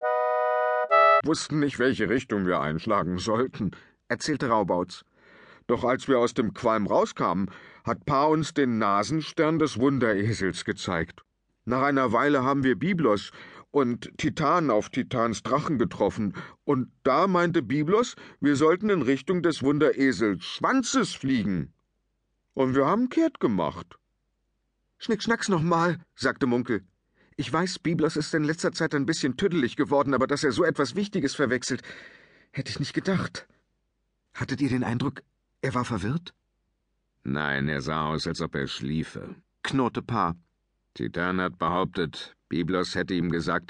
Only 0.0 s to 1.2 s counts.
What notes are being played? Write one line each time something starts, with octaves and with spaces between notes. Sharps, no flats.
B4 D#5 F#5
G#4 D5 E5